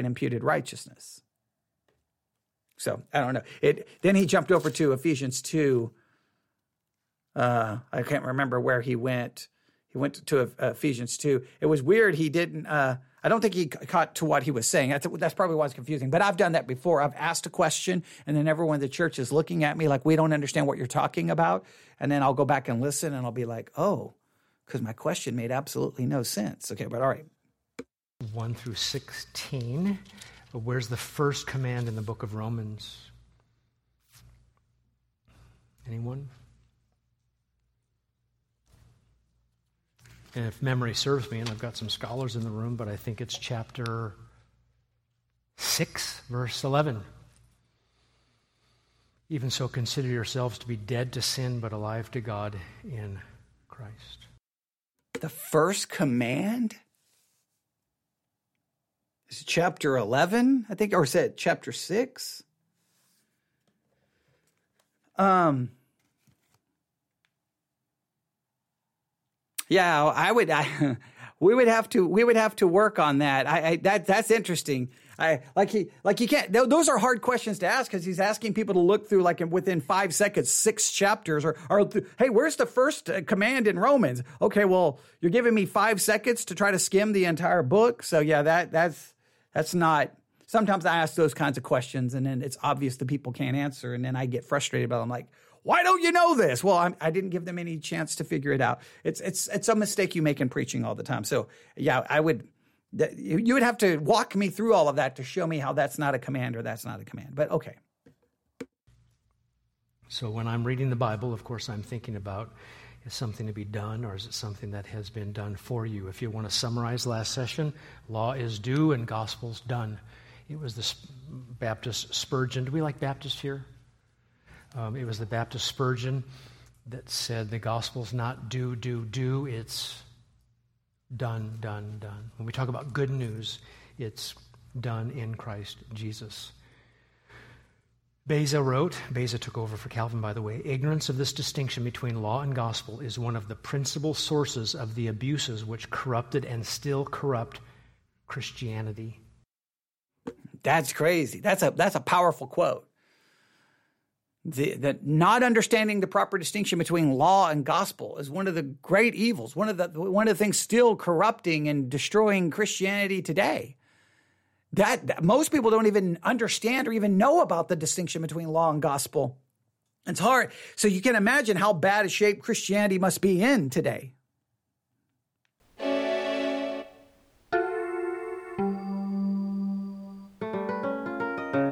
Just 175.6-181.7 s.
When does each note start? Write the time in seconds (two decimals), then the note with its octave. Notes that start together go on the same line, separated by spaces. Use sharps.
175.80 A3 C#4 F#4 D5 E5
177.53 F4 F#4 A4
178.58 G3
180.41 A3
180.53 G3
180.69 B4
180.83 C#4
181.06 F4
181.20 A#4
181.37 D#5
181.53 C#3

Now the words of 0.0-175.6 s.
an imputed righteousness. So I don't know. It then he jumped over to Ephesians two. Uh, I can't remember where he went. He went to, to Ephesians two. It was weird. He didn't. Uh, I don't think he caught to what he was saying. That's, that's probably why it's confusing. But I've done that before. I've asked a question, and then everyone in the church is looking at me like we don't understand what you're talking about. And then I'll go back and listen, and I'll be like, oh, because my question made absolutely no sense. Okay, but all right. 1 through 16. Where's the first command in the book of Romans? Anyone? And if memory serves me, and I've got some scholars in the room, but I think it's chapter 6, verse 11. Even so, consider yourselves to be dead to sin, but alive to God in Christ. The first command is chapter 11, I think, or is it chapter 6? Um, Yeah, I would. I, we would have to. We would have to work on that. I, I that that's interesting. I like he like you can't. Those are hard questions to ask because he's asking people to look through like within five seconds six chapters or or hey, where's the first uh, command in Romans? Okay, well you're giving me five seconds to try to skim the entire book. So yeah, that that's that's not. Sometimes I ask those kinds of questions and then it's obvious the people can't answer and then I get frustrated. It. I'm like, why don't you know this? Well, I'm, I did not give them any chance to figure it out. It's it's it's a mistake you make in preaching all the time. So yeah, I would. You would have to walk me through all of that to show me how that's not a command or that's not a command. But okay. So when I'm reading the Bible, of course, I'm thinking about is something to be done or is it something that has been done for you? If you want to summarize last session, law is do and gospel's done. It was the Baptist Spurgeon. Do we like Baptist here? Um, it was the Baptist Spurgeon that said the gospel's not do, do, do, it's done, done, done. When we talk about good news, it's done in Christ Jesus. Beza wrote, Beza took over for Calvin, by the way, ignorance of this distinction between law and gospel is one of the principal sources of the abuses which corrupted and still corrupt Christianity. That's crazy. That's a, that's a powerful quote the, the not understanding the proper distinction between law and gospel is one of the great evils, one of the one of the things still corrupting and destroying Christianity today. That, that most people don't even understand or even know about the distinction between law and gospel. It's hard. So you can imagine how bad a shape Christianity must be in today.